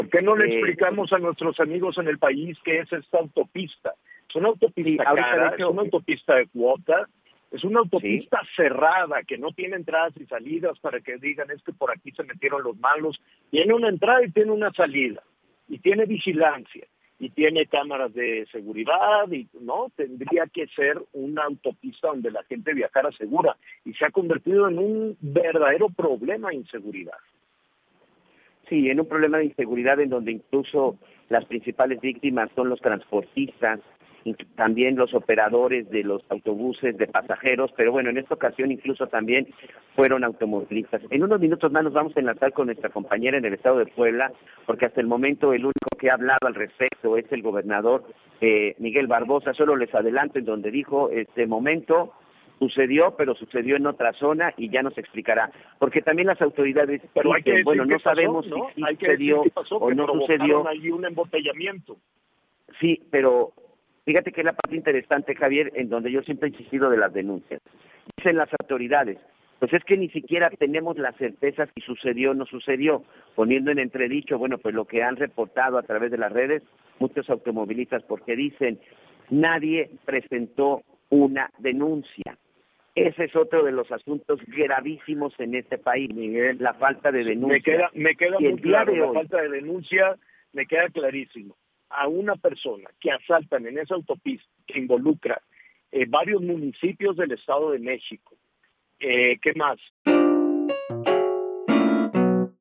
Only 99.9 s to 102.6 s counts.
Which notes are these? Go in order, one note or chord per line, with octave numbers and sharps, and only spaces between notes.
D4 D#4 F4 G4 C5 D5
C#5
A#2
F#4 G#4 C#5 E5 F5 G5
A3 A#3 C#4 D4 E4 F4
B1 F#3 B3